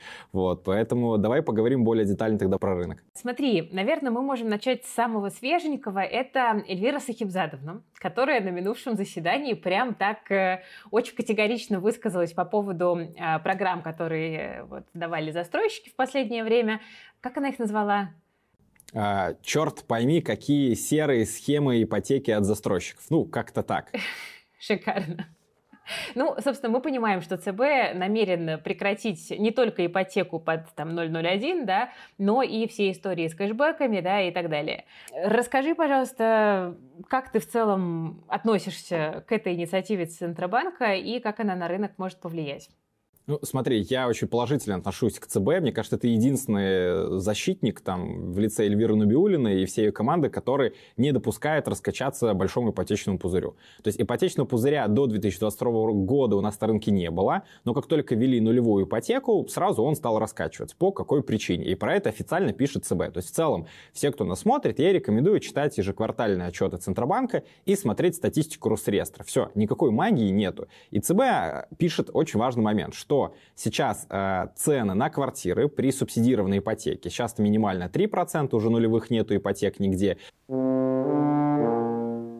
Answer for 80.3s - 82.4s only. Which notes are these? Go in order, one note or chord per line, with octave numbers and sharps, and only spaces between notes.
C3
D3
A#2